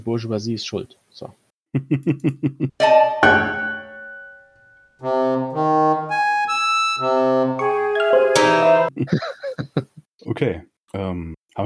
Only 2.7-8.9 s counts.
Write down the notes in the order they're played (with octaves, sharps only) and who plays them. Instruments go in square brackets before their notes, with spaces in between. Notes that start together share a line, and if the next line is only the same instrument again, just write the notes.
[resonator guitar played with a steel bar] D5 D#5 A5
[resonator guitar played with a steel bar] C#5 G5 [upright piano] F#6
[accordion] C3
D#3
G#5
E6
C3
[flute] G#4 [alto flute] G5 [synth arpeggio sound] C#6
[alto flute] E5 [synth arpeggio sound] F6 G#6
[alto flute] G4 [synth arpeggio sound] C5
[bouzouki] E3 D#4
[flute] C5 [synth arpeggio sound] E5 [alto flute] B5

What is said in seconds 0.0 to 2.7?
Bourgeoisie ist schuld. So.